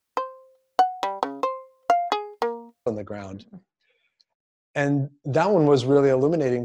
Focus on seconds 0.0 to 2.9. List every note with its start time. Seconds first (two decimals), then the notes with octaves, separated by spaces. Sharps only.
0.17 C5
0.79 F#5
1.03 G3
1.23 C#3
1.43 C5
1.90 F5
2.12 G#4
2.42 A#3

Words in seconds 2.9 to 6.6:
on the ground. And that one was really illuminating